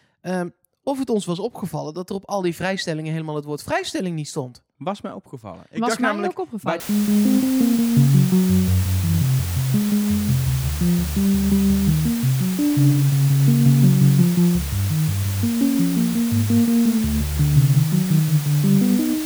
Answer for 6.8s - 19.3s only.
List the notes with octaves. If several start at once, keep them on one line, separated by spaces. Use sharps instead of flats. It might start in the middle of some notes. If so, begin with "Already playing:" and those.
G#3
G#3
C4
C4
A#3
A#3
C#3
F#3
F#3
F#2
F#2
F#2
E3
C3
F2
C3
G#3
G#3
F2
C3
D2
D2
F3
D2
G3
D2
G3
D2
D#3
A#3
C3
F#3
D4
C#3
C#3
C#3
C#3
A#3
C#3
F#3
C#3
F3
F3
C#2
G2
D#3
G2
G2
A#3
C#4
F3
A#3
A#3
G#2
A#3
A#3
A3
D2
D2
D3
C3
D#3
F#3
D#3
D3
D3
G3
B3
D#4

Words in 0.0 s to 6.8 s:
ehm, of het ons was opgevallen dat er op al die vrijstellingen helemaal het woord vrijstelling niet stond. Was mij opgevallen. Ik Was dacht mij namelijk, ook bij opgevallen.